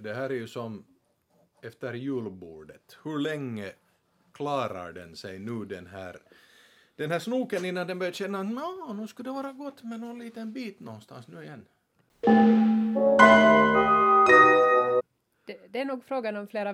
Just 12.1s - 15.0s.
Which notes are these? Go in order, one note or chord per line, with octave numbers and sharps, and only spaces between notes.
A3 A#4
D3 F#3 C#4
D#2 A3 E5 B5 C6 F#6
G4 D#6
D#4 F#4 G4 B4 D#6 A#6
B2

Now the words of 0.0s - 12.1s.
det här är ju som efter julbordet, hur länge klarar den sig nu den här den här snoken innan den börjar känna att nu skulle det vara gott med någon liten bit någonstans nu igen?